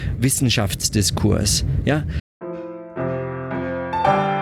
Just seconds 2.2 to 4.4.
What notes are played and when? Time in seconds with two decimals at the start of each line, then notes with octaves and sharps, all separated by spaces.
2.41 A2 F3
2.96 F2 C3 F3
3.51 F2 F3
3.93 A5
4.05 G2 D3 G3 D5 G5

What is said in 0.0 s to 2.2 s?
Wissenschaftsdiskurs? Ja,